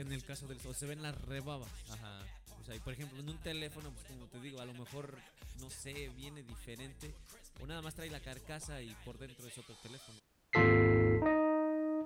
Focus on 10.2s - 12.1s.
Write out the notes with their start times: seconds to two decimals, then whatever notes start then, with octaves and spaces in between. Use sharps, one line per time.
10.53 G#1 D#2 F4 A4 B6 C7
11.22 D#4 D#5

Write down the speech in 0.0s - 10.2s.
En el caso del... O se ven las rebabas. Ajá. O sea, y por ejemplo, en un teléfono, pues como te digo, a lo mejor, no sé, viene diferente. O nada más trae la carcasa y por dentro es otro teléfono.